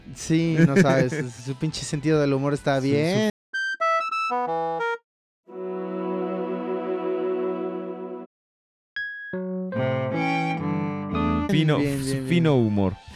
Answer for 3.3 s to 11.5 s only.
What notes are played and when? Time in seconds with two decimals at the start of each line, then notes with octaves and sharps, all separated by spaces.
3.54 G6
3.81 E5
4.00 E6
4.12 E6
4.31 B3
4.47 E3
4.79 A#4
5.51 F#3 B3 E4
8.96 G#6
9.33 F#3
9.72 A2 C3 C5
10.14 E3 C#4 G5
10.58 G2 D3
11.12 E2 A3 D4 D#6